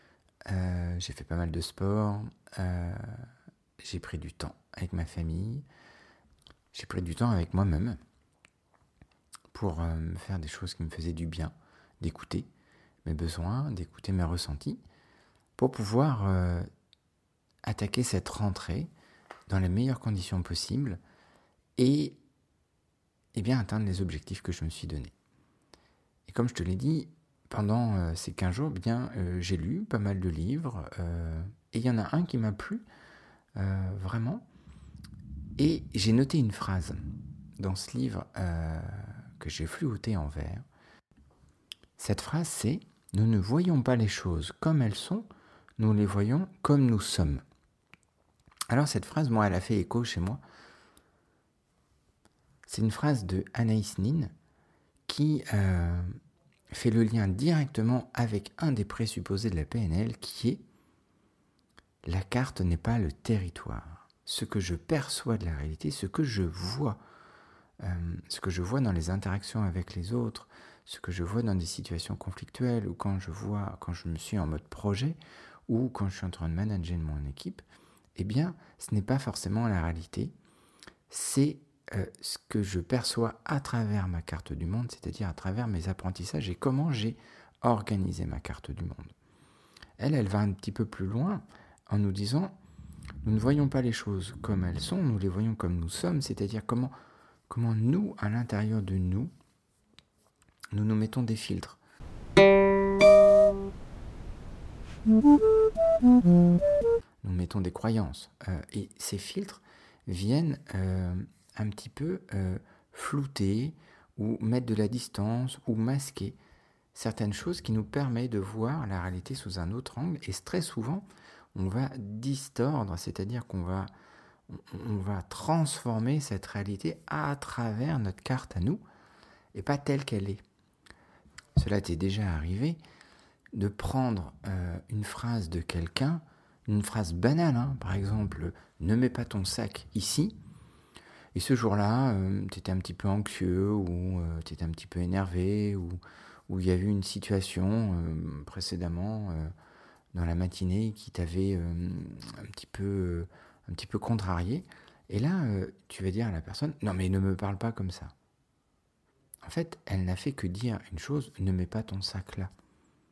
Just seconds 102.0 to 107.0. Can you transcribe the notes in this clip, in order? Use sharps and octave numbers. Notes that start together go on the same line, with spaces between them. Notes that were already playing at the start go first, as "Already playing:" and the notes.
G3
D#5 D6
A3
D4
A4
E5
B3
F3
D5
A#4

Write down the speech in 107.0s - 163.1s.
nous mettons des croyances. Euh, et ces filtres viennent euh, un petit peu euh, flouter ou mettre de la distance ou masquer certaines choses qui nous permettent de voir la réalité sous un autre angle. Et très souvent, on va distordre, c'est-à-dire qu'on va, va transformer cette réalité à travers notre carte à nous et pas telle qu'elle est. Cela t'est déjà arrivé de prendre euh, une phrase de quelqu'un, une phrase banale, hein, par exemple, ne mets pas ton sac ici, et ce jour-là, euh, tu étais un petit peu anxieux, ou euh, tu étais un petit peu énervé, ou, il y a eu une situation précédemment dans la matinée qui t'avait un, petit peu, un petit peu contrarié, et là, tu vas dire à la personne, non mais ne me parle pas comme ça. En fait, elle n'a fait que dire une chose, ne mets pas ton sac là.